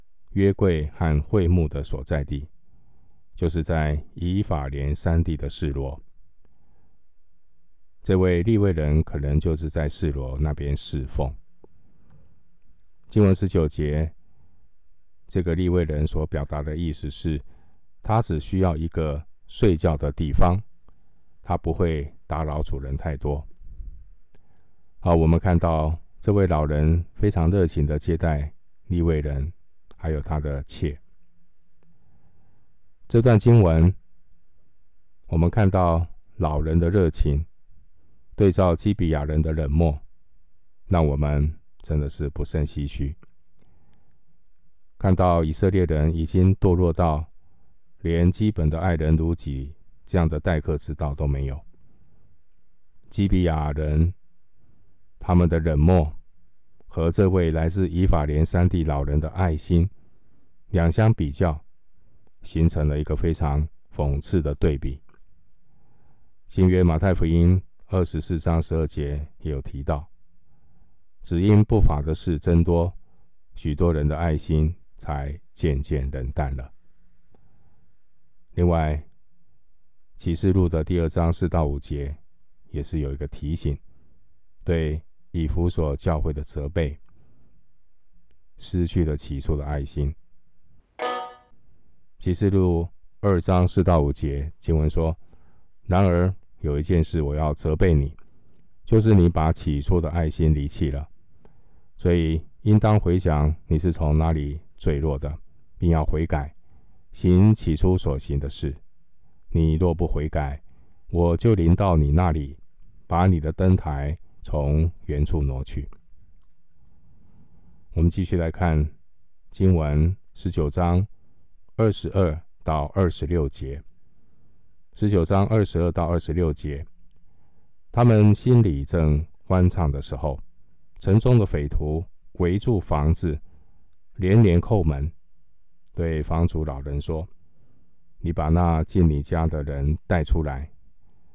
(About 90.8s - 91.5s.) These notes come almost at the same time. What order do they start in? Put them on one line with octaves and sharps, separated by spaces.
B2 B3 F#3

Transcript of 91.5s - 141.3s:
启示录二章四到五节经文说：“然而有一件事我要责备你，就是你把起初的爱心离弃了。所以应当回想你是从哪里坠落的，并要悔改，行起初所行的事。”你若不悔改，我就临到你那里，把你的灯台从原处挪去。我们继续来看经文十九章二十二到二十六节。十九章二十二到二十六节，他们心里正欢畅的时候，城中的匪徒围住房子，连连叩门，对房主老人说。你把那进你家的人带出来，